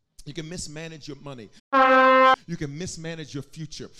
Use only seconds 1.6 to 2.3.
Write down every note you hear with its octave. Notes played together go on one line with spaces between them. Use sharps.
C4